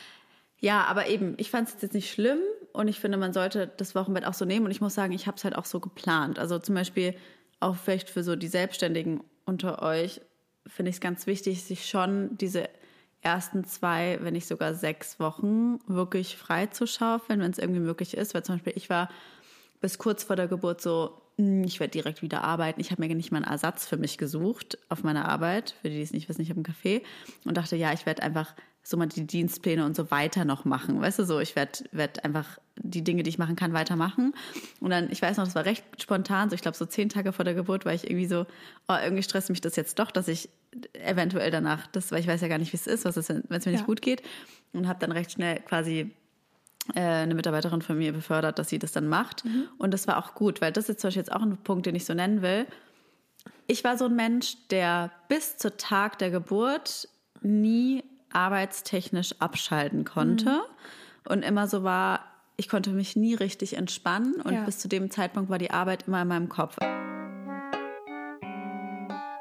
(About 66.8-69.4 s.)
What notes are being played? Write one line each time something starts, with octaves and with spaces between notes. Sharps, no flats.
G3 C4 D#4 C#5 D#5 B5 F6
C#4
G#4 B4 C#5
D4 F#5
G3 G#3 C#4 F#5
D4 G#5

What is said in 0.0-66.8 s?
Ja, aber eben, ich fand es jetzt nicht schlimm und ich finde, man sollte das Wochenbett auch so nehmen und ich muss sagen, ich habe es halt auch so geplant. Also zum Beispiel auch vielleicht für so die Selbstständigen unter euch finde ich es ganz wichtig, sich schon diese ersten zwei, wenn nicht sogar sechs Wochen wirklich frei zu schaufeln, wenn es irgendwie möglich ist. Weil zum Beispiel ich war bis kurz vor der Geburt so, "Hm, ich werde direkt wieder arbeiten. Ich habe mir nicht mal einen Ersatz für mich gesucht auf meiner Arbeit, für die, die es nicht wissen, ich habe einen Café und dachte, ja, ich werde einfach so mal die Dienstpläne und so weiter noch machen. Weißt du, so, ich werde werd einfach die Dinge, die ich machen kann, weitermachen. Und dann, ich weiß noch, das war recht spontan, so ich glaube so zehn Tage vor der Geburt war ich irgendwie so, oh, irgendwie stresst mich das jetzt doch, dass ich eventuell danach, das, weil ich weiß ja gar nicht, wie es ist, was ist, wenn es mir nicht Ja. gut geht. Und habe dann recht schnell quasi äh, eine Mitarbeiterin von mir befördert, dass sie das dann macht. Und das war auch gut, weil das ist zum Beispiel jetzt auch ein Punkt, den ich so nennen will. Ich war so ein Mensch, der bis zu Tag der Geburt nie arbeitstechnisch abschalten konnte und immer so war, ich konnte mich nie richtig entspannen und Ja. bis zu dem Zeitpunkt war die Arbeit immer in meinem Kopf.